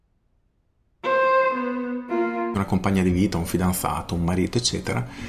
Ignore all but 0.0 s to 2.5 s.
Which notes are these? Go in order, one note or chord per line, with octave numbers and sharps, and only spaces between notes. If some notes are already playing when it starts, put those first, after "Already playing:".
C5
B3
A#3 F4